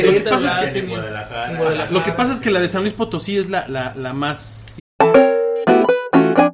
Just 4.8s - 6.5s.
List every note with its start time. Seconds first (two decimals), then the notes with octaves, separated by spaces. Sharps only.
5.00 E3 E4 A4 A5
5.14 C4 A#4 C#5
5.67 A3 B3 E4 F#4 G4
5.84 B4 B5
6.13 E3 A3 C#4 F4 F#4
6.36 F3 C4 D4 G#4 G#5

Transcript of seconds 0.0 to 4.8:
lo que pasa es que en Guadalajara, en Guadalajara. Lo que pasa es que la de San Luis Potosí es la, la, la más